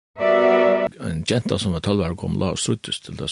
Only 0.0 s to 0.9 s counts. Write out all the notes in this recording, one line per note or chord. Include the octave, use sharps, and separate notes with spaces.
G3 B3 F#4 A#4 D5 E5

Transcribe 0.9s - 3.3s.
en jenta som var 12 år kom, la og struttes til det